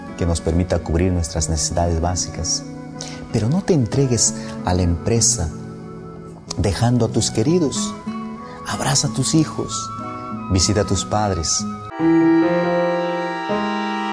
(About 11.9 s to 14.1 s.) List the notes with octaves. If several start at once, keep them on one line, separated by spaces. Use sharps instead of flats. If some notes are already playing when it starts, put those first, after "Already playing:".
Already playing: E4 G4 A#4
E3
E3
F3
F3
G#3